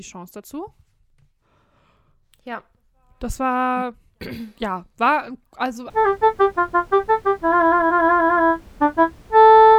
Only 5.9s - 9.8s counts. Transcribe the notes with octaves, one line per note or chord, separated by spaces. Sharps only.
A4
G4
A4
G4
F4
F4
G4
A4
G4
E4
F4
E4
F4
E4
F4
E4
F4
E4
F4
E4
D4
E4
A4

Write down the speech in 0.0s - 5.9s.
Chance dazu. Ja. Das war, ja, war, also